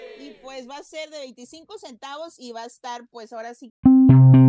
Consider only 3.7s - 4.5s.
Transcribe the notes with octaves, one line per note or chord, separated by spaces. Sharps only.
C4
C3
C4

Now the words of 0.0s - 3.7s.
y pues va a ser de 25 centavos y va a estar pues ahora sí